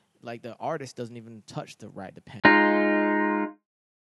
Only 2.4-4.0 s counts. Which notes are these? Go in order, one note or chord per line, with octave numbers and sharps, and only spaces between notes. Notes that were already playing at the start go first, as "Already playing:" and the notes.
G#3 D#4 F4